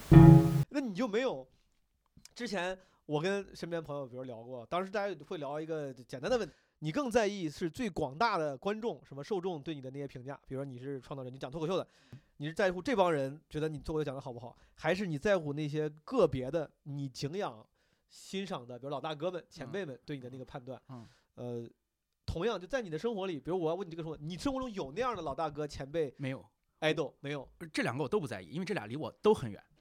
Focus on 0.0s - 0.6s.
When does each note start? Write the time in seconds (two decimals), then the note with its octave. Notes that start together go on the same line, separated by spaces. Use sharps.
0.12 C#3 E3